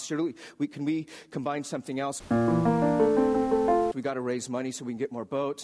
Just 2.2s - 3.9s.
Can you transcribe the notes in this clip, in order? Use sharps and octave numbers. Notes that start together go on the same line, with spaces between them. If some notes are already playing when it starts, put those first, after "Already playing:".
A#2
E3
A#3
D4
A3
C4
C4
A3
F4